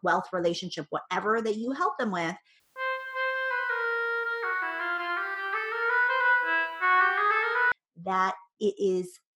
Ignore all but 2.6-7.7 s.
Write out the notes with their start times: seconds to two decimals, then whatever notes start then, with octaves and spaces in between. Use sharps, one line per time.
2.78 C5
3.15 C5
3.51 B4
3.70 A#4
4.25 A#4
4.43 F#4
4.62 E4
4.79 F4
4.98 F4
5.17 G4
5.36 G4
5.54 A4
5.72 A#4
5.89 B4
6.09 C5
6.21 B4
6.45 E4
6.82 F#4
7.01 G4
7.18 G#4
7.31 A4
7.43 A#4
7.55 B4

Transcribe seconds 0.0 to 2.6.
wealth relationship whatever that you help them with